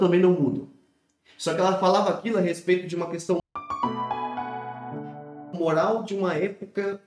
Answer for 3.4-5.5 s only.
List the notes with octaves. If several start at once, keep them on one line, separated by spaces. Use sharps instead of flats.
D6
C#6
B2 A3 B5
G#5
F#5
D3 A3